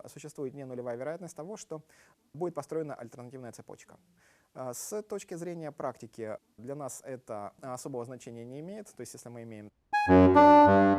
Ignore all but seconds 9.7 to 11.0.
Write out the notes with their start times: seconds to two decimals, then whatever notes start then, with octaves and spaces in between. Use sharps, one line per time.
9.93 G#5
10.09 F#2
10.35 D4
10.66 G2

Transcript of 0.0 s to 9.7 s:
существует не нулевая вероятность того, что будет построена альтернативная цепочка. А, с точки зрения практики для нас это особого значения не имеет. То есть если мы имеем